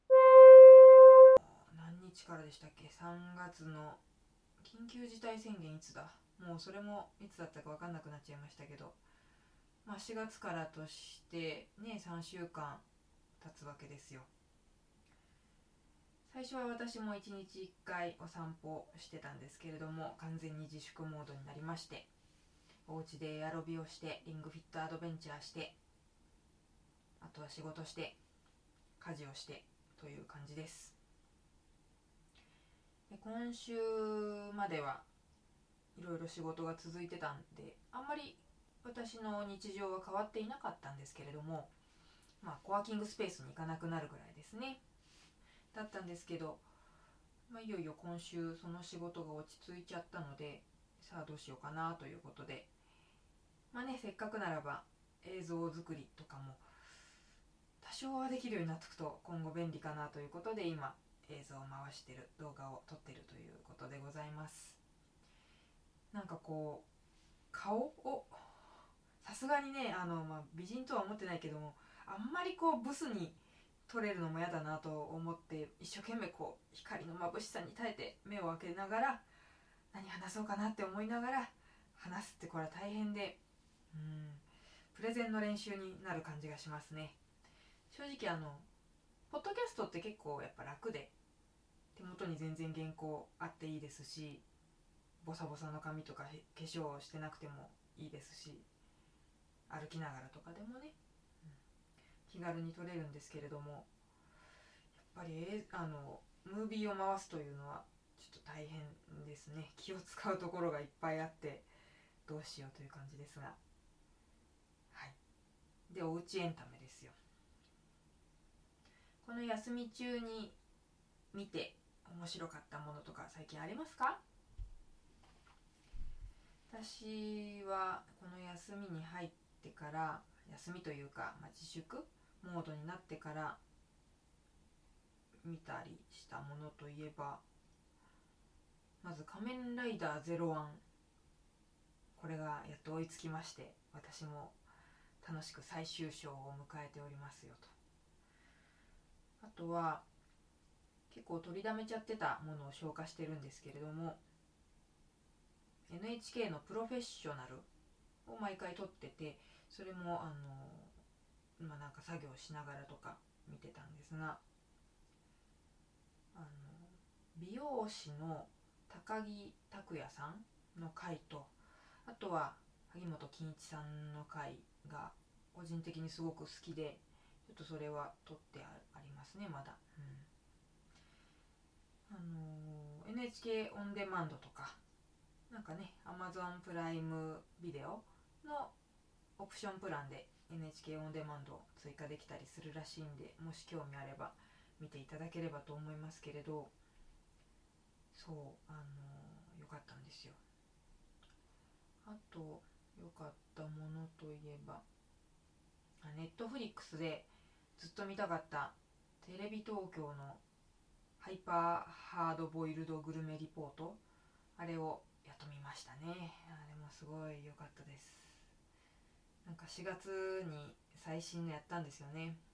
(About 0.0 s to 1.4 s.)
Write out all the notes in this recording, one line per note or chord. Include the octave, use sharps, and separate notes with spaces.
C5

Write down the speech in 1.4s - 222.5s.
何日からでしたっけ？3月の 緊急事態宣言いつだ？もうそれもいつだったか分かんなくなっちゃいましたけど、まあ、4月からとしてね3週間 経つわけですよ。最初は私も1日1回お散歩してたんですけれども完全に自粛モードになりまして。お家でエアロビをしてリングフィットアドベンチャーしてあとは仕事して家事をしてという感じです。で今週まではいろいろ仕事が続いてたんであんまり私の日常は変わっていなかったんですけれどもまあコワーキングスペースに行かなくなるぐらいですね。だったんですけど、まあ、いよいよ今週その仕事が落ち着いちゃったのでさあどうしようかなということでまあねせっかくならば映像作りとかも多少はできるようになっておくと今後便利かなということで今映像を回してる動画を撮ってるということでございます。なんかこう顔をさすがにねあの、まあ、美人とは思ってないけどもあんまりこうブスに撮れるのも嫌だなと思って一生懸命こう光の眩しさに耐えて目を開けながら何話そうかなって思いながら話すってこれは大変でうん。プレゼンの練習になる感じがしますね。正直あのポッドキャストって結構やっぱ楽で手元に全然原稿あっていいですしボサボサの髪とか化粧してなくてもいいですし歩きながらとかでもね、うん気軽に撮れるんですけれどもやっぱりあのムービーを回すというのはちょっと大変ですね。気を使うところがいっぱいあってどうしようという感じですが。でおうちエンタメですよ。この休み中に見て面白かったものとか最近ありますか？私はこの休みに入ってから休みというか、まあ、自粛モードになってから見たりしたものといえばまず「仮面ライダーゼロワン」これがやっと追いつきまして私も楽しく最終章を迎えておりますよと。あとは結構取りだめちゃってたものを消化してるんですけれども NHK の「プロフェッショナル」を毎回撮っててそれもあのまあなんか作業しながらとか見てたんですがあの美容師の高木拓也さんの回とあとは萩本欽一さんの回が個人的にすごく好きでちょっとそれは撮ってありますねまだ、うん、あの NHK オンデマンドとか なんかね Amazon プライムビデオ の オプションプランで NHK オンデマンドを追加できたりするらしいんでもし興味あれば 見ていただければと思いますけれどそうあのよかったんですよ。あと良かったものといえばネットフリックスでずっと見たかったテレビ東京のハイパーハードボイルドグルメリポートあれをやっと見ましたね。あれもすごい良かったです。なんか4月に最新のやったんですよね。